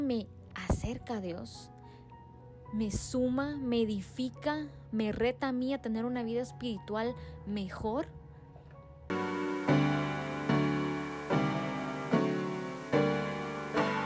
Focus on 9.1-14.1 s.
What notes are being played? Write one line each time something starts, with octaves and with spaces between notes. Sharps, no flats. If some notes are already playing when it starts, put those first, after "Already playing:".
Already playing: G2 F#3 A#3 F#4
D2 D3 G3 C4
D2 D3 F#3 A3
D2 C3 D#3 G3
D3 F#3 A3 C4
D2 D3 G3 A#3 D4
G1 G2 D3 A3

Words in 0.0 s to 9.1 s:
me acerca a Dios, me suma, me edifica, me reta a mí a tener una vida espiritual mejor.